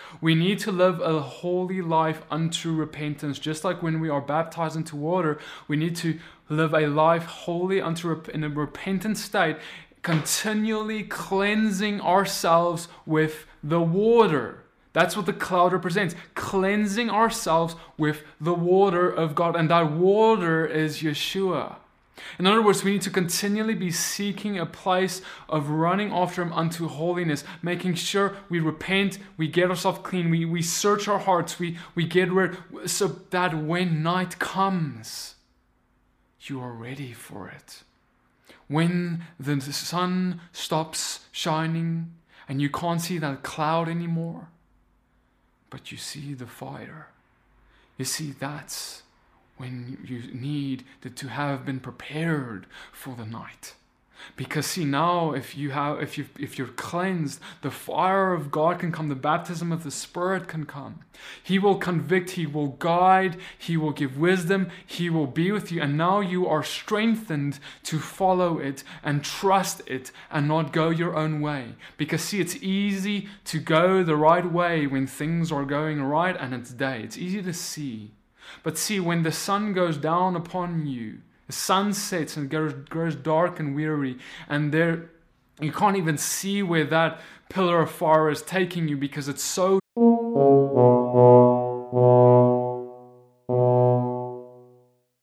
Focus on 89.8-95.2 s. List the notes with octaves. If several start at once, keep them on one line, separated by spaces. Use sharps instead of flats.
A#3
C#3
B2
B2
B2
B2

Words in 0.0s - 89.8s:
We need to live a holy life unto repentance. Just like when we are baptized into water, we need to live a life holy unto in a repentant state, continually cleansing ourselves with the water. That's what the cloud represents cleansing ourselves with the water of God. And that water is Yeshua. In other words, we need to continually be seeking a place of running after Him unto holiness, making sure we repent, we get ourselves clean, we, we search our hearts, we, we get rid, so that when night comes, you are ready for it. When the sun stops shining and you can't see that cloud anymore, but you see the fire, you see that's when you need to have been prepared for the night. Because see now if you have if you if you're cleansed, the fire of God can come, the baptism of the Spirit can come. He will convict, he will guide, he will give wisdom, he will be with you, and now you are strengthened to follow it and trust it and not go your own way. Because see, it's easy to go the right way when things are going right and it's day. It's easy to see. But see, when the sun goes down upon you, the sun sets and grows, grows dark and weary, and there you can't even see where that pillar of fire is taking you because it's so